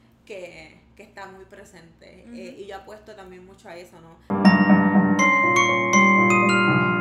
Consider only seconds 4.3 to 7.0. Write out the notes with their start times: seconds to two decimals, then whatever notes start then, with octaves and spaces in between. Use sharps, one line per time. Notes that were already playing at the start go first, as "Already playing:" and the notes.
Already playing: G2 G3 A#3
4.45 G2 A#5 A#6
4.70 G2
4.95 G2
5.19 C#4 C6 C7
5.43 A#2
5.56 C#6 C#7
5.69 C#4
5.93 G3 C6 C7
6.18 A#2
6.30 D#6 D#7
6.43 G3
6.49 F6 F7
6.68 A#1